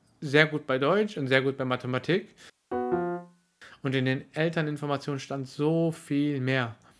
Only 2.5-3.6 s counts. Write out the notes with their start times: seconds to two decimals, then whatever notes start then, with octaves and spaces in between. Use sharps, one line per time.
2.71 B3 F#4
2.92 F3